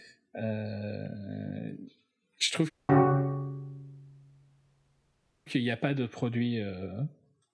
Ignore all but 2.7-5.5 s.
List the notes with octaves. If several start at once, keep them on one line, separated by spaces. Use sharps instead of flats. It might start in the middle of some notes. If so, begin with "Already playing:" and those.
C#3 F#4 G4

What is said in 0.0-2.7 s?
Euh, je trouve